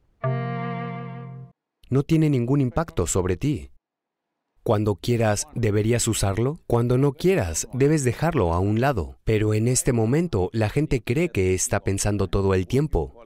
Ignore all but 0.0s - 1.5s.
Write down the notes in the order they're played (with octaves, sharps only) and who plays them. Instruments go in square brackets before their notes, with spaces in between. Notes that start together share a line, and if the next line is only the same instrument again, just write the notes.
[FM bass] C3 [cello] F3 A#3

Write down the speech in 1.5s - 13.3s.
no tiene ningún impacto sobre ti. Cuando quieras, deberías usarlo. Cuando no quieras, debes dejarlo a un lado. Pero en este momento, la gente cree que está pensando todo el tiempo.